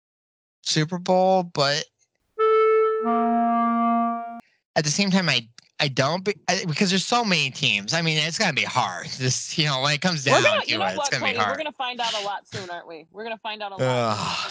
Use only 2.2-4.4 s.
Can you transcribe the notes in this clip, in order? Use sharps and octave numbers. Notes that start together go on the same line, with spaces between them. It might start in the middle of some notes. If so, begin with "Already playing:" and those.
A4
A#3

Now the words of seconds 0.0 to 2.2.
Super Bowl, but